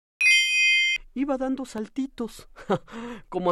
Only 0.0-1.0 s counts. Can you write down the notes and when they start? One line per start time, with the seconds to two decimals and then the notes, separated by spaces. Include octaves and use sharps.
0.21 D#7
0.26 C7
0.31 G7